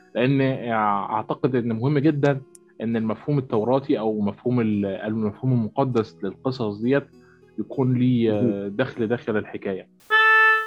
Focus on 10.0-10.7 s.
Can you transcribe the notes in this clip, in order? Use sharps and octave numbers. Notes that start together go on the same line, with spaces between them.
A4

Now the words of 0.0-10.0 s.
لأن أعتقد إن مهم جدا إن المفهوم التوراتي أو مفهوم ال- المفهوم المقدس للقصص ديت يكون ليه آه، دخل داخل الحكاية.